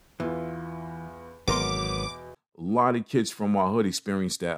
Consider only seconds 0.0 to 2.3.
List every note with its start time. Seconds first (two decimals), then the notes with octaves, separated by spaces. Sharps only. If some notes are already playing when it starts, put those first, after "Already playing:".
0.20 E2 E3 B3 F4
1.48 G#1 E2 B2 F#3 B3 A#4 C6 D6